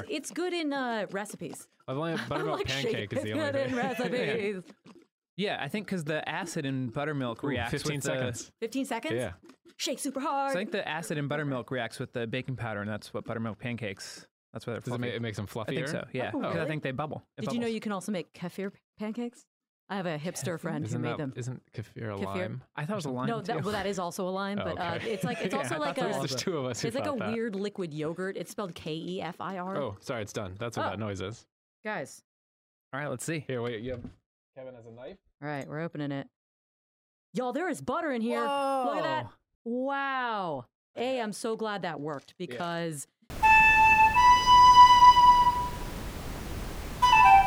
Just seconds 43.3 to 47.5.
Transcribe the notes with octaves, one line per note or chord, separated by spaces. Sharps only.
A5
B5
B5
A5
G5